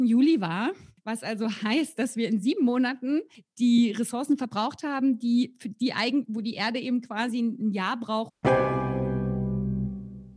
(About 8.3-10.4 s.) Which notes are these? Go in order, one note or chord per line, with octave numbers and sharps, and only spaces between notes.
C2 B2 B3 G4 C5 G#5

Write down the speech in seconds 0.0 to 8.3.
Juli war was also heißt, dass wir in sieben Monaten die Ressourcen verbraucht haben, die die eigen, wo die Erde eben quasi ein Jahr braucht,